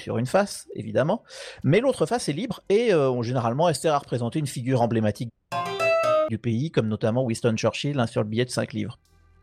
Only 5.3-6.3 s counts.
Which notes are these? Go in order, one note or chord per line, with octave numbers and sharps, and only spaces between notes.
F3
G4
E5
D#4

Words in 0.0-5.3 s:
sur une face, évidemment, mais l'autre face est libre et euh, ont généralement resté à représenter une figure emblématique